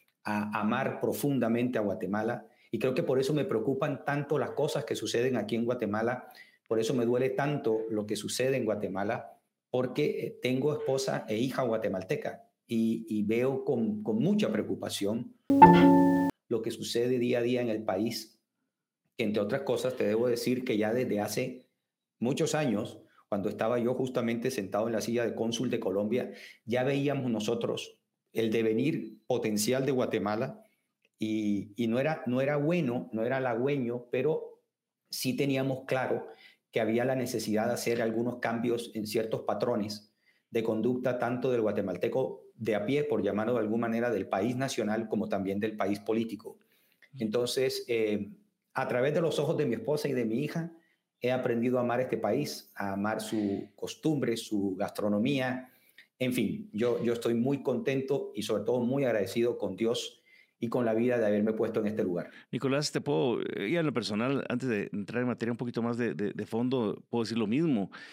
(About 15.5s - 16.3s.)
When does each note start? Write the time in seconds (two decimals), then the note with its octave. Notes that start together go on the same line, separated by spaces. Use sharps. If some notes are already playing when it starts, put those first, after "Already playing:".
Already playing: C#4
15.62 F3 A5
15.81 C#4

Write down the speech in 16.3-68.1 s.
lo que sucede día a día en el país entre otras cosas, te debo decir que ya desde hace muchos años, cuando estaba yo justamente sentado en la silla de cónsul de Colombia, ya veíamos nosotros el devenir potencial de Guatemala y, no, era, no era bueno, no era halagüeño, pero sí teníamos claro que había la necesidad de hacer algunos cambios en ciertos patrones de conducta, tanto del guatemalteco de a pie, por llamarlo de alguna manera, del país nacional, como también del país político. Entonces, eh, a través de los ojos de mi esposa y de mi hija, he aprendido a amar este país, a amar su costumbre, su gastronomía. En fin, yo, yo estoy muy contento y sobre todo muy agradecido con Dios y con la vida de haberme puesto en este lugar. Nicolás, te puedo, y en lo personal, antes de entrar en materia un poquito más de, de, fondo, puedo decir lo mismo.